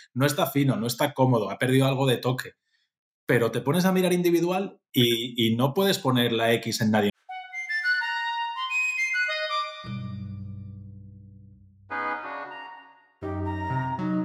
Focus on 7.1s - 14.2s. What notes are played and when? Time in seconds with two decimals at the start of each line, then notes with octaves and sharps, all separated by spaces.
7.29 F#5
7.52 C7
7.69 A6
7.83 F#6
8.01 A#5
8.55 C6
8.70 D#7
8.97 C7
9.14 F#6
9.28 D#5
9.49 D6
9.84 B1 G2
11.90 B3 C#4 D#4 G#4 B4
12.23 C#3 D4 F#4
12.51 A#5
13.22 F#2 D#4 G4
13.45 A#5
13.70 C3
13.98 F#3 D#4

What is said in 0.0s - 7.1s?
No está fino, no está cómodo, ha perdido algo de toque. Pero te pones a mirar individual y, y, no puedes poner la X en nadie